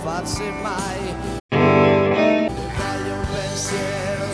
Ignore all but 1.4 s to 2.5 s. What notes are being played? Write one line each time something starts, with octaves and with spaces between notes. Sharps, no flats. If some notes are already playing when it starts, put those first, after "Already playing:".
E2 G2 D3
A3 D#4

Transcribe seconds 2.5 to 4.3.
Voglio un pensiero